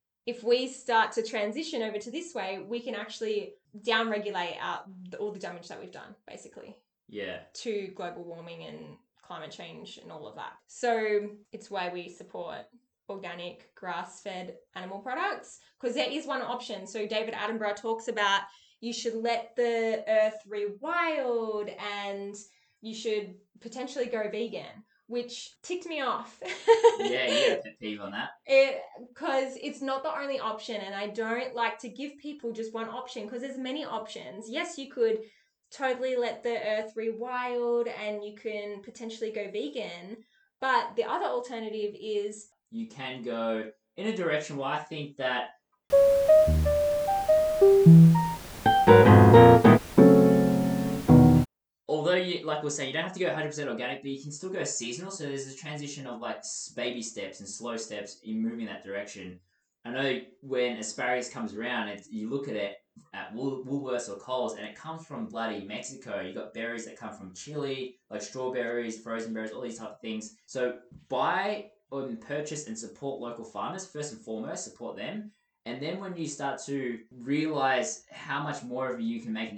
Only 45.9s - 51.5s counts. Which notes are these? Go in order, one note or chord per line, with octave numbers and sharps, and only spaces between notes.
C#5
D#5
D#2
D5
G5
D#5
G4
E3
A#5
G5
G#2 F#3 A#4 B4
F2 G#2 B2
F2 A#2 A#4
A#2 D#3 E3 G3 G#3 B3
C#3 F#3 A3 C4 C#4 A4
E2 B2 D#3